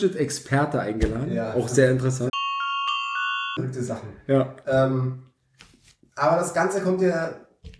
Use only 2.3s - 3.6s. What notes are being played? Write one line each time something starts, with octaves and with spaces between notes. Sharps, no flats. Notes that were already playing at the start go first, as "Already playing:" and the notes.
C#6 F7 G7
F6
D6 F7 G7
F#6